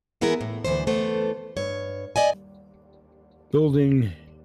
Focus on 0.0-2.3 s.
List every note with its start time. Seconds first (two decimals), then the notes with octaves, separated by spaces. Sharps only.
0.21 E3 B3 E4 G#4 A#4
0.41 A2
0.64 D2 E3 G3 C5
0.87 F2 E3 A3 B3 C5
1.57 G2 C#5
2.16 D5 D#5 G#5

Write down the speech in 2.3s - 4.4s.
building